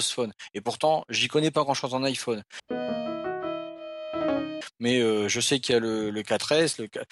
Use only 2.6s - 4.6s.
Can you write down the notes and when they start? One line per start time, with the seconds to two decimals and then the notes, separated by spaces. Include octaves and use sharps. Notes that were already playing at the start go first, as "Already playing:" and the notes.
2.70 B3 D#5
2.88 A#3
3.06 E4
3.24 F#4
3.42 E4 D#5
3.78 D#5
4.13 E4
4.21 D#4
4.28 C#4
4.36 D#4